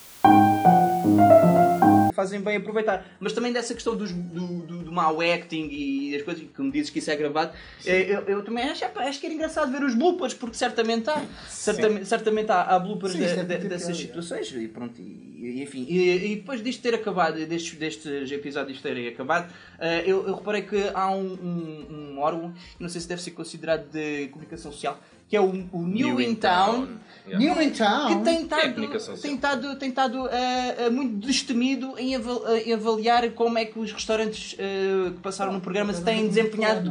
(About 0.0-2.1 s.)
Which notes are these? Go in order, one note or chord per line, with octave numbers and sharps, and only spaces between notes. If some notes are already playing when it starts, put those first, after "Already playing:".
G#2 G5
F3 F#5
G#2
F5
E5
F3
F5
G#2 G5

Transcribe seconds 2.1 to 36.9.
fazem bem aproveitar. Mas também dessa questão dos, do, do, do mau acting e das coisas, que me dizes que isso é gravado, eh, eu, eu também acho, acho que era engraçado ver os bloopers, porque certamente há, certamente, certamente há, há bloopers Sim, de- é de- muito dessas situações e pronto, e, e enfim. E, e depois disto ter acabado, destes, destes episódios terem acabado, eh, eu, eu reparei que há um, um, um órgão, não sei se deve ser considerado de comunicação social, que é o, o New, in Town. Yeah. New in Town. Que tem É estado, tem estado, tem estado eh, eh, muito destemido em, eh, em avaliar como é que os restaurantes eh, que passaram no programa se têm desempenhado